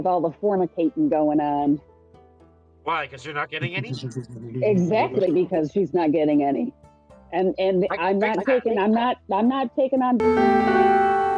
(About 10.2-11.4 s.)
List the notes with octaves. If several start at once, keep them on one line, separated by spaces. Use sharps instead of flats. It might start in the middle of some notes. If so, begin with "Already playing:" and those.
Already playing: E2 A4
A3 G4
G4
F#4
G4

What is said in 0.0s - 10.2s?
all the fornicating going on. why? Because you're not getting any? Exactly because she's not getting any, and and I- I'm not I- taking. I'm not. I'm not taking on